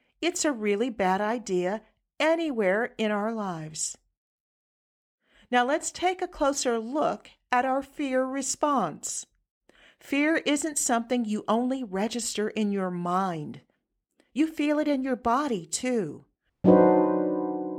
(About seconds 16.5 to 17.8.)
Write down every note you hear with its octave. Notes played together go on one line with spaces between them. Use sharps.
F#3 D4 D#4 F#4 B4 C5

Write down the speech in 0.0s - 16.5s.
it's a really bad idea anywhere in our lives. Now let's take a closer look at our fear response. Fear isn't something you only register in your mind. You feel it in your body too.